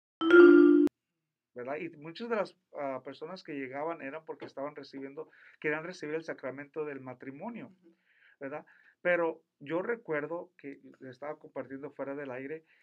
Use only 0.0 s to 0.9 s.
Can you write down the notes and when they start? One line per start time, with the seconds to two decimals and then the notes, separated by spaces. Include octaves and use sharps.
0.21 E4
0.31 F4
0.40 D4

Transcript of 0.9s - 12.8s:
¿Verdad? Y muchas de las ah, personas que llegaban eran porque estaban recibiendo, querían recibir el sacramento del matrimonio. ¿verdad? Pero yo recuerdo que le estaba compartiendo fuera del aire